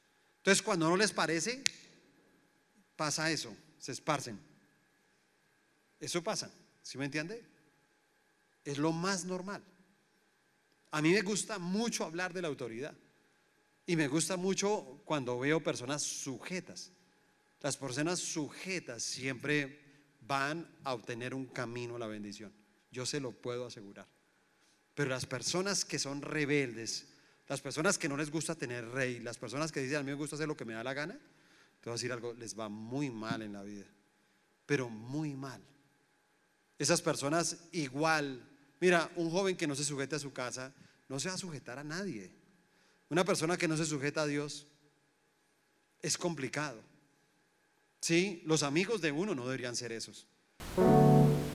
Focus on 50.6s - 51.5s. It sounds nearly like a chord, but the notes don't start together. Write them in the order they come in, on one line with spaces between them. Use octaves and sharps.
F#3 A3 B3 D3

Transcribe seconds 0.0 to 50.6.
Entonces, cuando no les parece, pasa eso, se esparcen. Eso pasa, ¿sí me entiende? Es lo más normal. A mí me gusta mucho hablar de la autoridad y me gusta mucho cuando veo personas sujetas. Las personas sujetas siempre van a obtener un camino a la bendición. Yo se lo puedo asegurar. Pero las personas que son rebeldes, las personas que no les gusta tener rey, las personas que dicen a mí me gusta hacer lo que me da la gana, te voy a decir algo, les va muy mal en la vida. Pero muy mal. Esas personas igual, mira, un joven que no se sujeta a su casa, no se va a sujetar a nadie. Una persona que no se sujeta a Dios es complicado. Sí, los amigos de uno no deberían ser esos,